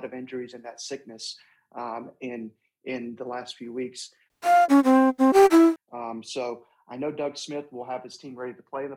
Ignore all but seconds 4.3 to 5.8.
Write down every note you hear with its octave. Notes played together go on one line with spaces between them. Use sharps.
F5
C#4
C4
C4
G4
E4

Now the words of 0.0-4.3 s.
of injuries and that sickness um, in the last few weeks.